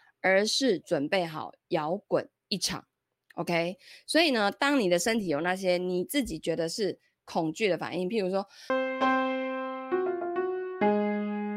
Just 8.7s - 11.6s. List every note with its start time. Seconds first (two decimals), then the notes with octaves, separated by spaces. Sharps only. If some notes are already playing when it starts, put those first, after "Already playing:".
Already playing: C4 C5
9.01 C4 C5
9.92 F#4
10.06 F4
10.21 F4
10.36 F#4
10.81 G#3 G#4